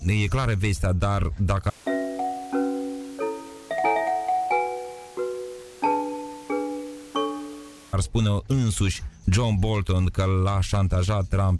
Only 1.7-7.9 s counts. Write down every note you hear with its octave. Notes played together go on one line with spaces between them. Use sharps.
C#4 F#4 B4 E5
F#5
C#4 F#4 B4
E4 A4 C#5
E5
F#5
E4 A4 C#5 G#5
E5
F#5
F#5
F#4 B4 G#5
F#4 B4
D4 G#4 B4 A5
D4 G#4 B4
D4 A4 C#5 C#6